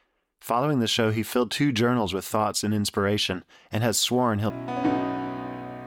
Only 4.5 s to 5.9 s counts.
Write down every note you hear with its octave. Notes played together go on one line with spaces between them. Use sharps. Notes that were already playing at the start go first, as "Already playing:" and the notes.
Already playing: B1 B2 C#4 E4
B3
C#4
B1 B2 B3 D#4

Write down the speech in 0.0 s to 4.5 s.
Following the show, he filled two journals with thoughts and inspiration and has sworn he'll